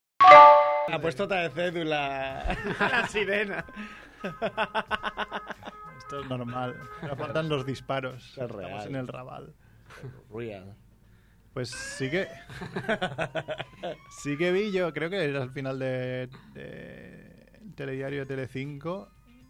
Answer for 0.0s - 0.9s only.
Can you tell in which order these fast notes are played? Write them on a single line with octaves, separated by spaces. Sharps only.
C#6 F#5 D6 D5 A5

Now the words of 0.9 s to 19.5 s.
Ha de- puesto otra de cédula la sirena. Esto es normal. Me faltan los disparos. Es Estamos real. en el rabal. Real. Pues sí que... sí que vi yo, creo que era al final de, de el telediario de Telecinco